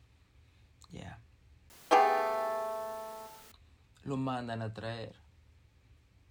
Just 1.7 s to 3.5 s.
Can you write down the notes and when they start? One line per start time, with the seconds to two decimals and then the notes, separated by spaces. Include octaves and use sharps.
1.91 A3 B3 G4 G#4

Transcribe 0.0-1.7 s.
ya,